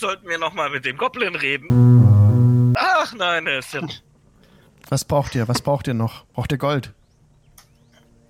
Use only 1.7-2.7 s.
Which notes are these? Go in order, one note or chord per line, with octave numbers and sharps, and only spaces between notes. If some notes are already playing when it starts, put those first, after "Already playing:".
Already playing: B2
G#2
B2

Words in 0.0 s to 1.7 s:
sollten wir noch mal mit dem Goblin reden.